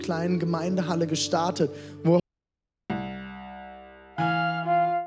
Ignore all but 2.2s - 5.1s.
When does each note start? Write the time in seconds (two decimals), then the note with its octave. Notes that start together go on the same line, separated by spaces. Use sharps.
2.90 C2
4.18 E3 F5 G#5 F6
4.65 F4 F5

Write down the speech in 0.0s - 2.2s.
kleinen Gemeindehalle gestartet, wo